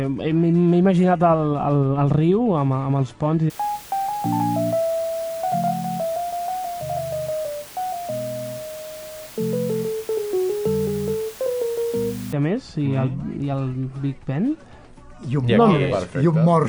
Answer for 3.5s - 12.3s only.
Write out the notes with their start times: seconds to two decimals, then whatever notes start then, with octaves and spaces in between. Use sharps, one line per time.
3.59 G#5
3.92 G5
4.08 G#5
4.24 A#2 F3 A#3 D4 G5
4.32 A5
4.40 G#5
4.56 E5
4.73 E5
5.43 F#5
5.52 C#3 F3 A3 F5
5.64 F5
5.68 F#5
5.84 F#5
6.00 E5
6.16 F5
6.33 F5
6.48 F#5
6.64 F5
6.81 E2 C3 D#3 D#5
6.89 F5
6.97 E5
7.12 D#5
7.28 D#5
7.45 D5
7.77 F#5
7.92 F5
8.09 B2 G#3 B3 D#5
9.38 C3 F3 A3 A4
9.53 B4
9.70 A4
9.85 A4
10.09 A4
10.17 G#4
10.33 F#4
10.50 G#4
10.65 F2 D3 G3 A4
10.87 G#4
11.08 A4
11.41 C5
11.46 B4
11.61 A#4
11.77 A#4
11.94 C2 A#2 G3 B3 A#4